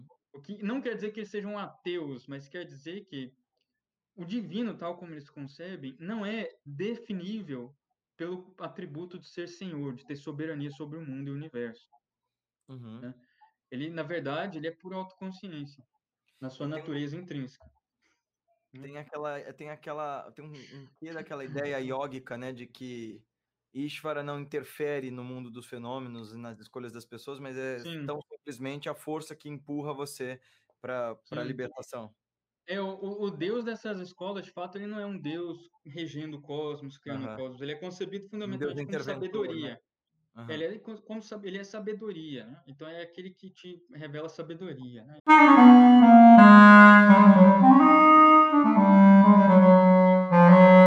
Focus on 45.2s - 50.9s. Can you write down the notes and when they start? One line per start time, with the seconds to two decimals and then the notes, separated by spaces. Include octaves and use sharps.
45.29 D#4
45.39 D4
45.47 C#4
45.57 B3
46.01 A#3
46.37 G#3
47.09 G3
47.17 G#3
47.27 G3
47.36 F#3
47.44 G3
47.62 C4
47.71 C#4
47.80 D#4
48.52 D4
48.64 A3
48.76 G3
49.23 G#3
49.36 G3
49.48 F#3
49.60 F#3
50.31 F3
50.49 F#3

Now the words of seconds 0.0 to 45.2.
Né? O que não quer dizer que eles sejam ateus, mas quer dizer que o divino, tal como eles concebem, não é definível pelo atributo de ser Senhor, de ter soberania sobre o mundo e o universo. Uhum. Né? Ele, na verdade, ele é por autoconsciência, na sua tem, natureza intrínseca. Tem aquela, tem aquela, tem um, um daquela ideia iógica, né, de que Ishvara não interfere no mundo dos fenômenos e nas escolhas das pessoas, mas é Sim. tão simplesmente a força que empurra você para a libertação. É, o, o Deus dessas escolas, de fato, ele não é um Deus regendo o cosmos, criando uhum. o cosmos. Ele é concebido fundamentalmente um como sabedoria. Né? Uhum. Ele, é, como, ele é sabedoria, né? Então é aquele que te revela sabedoria, né?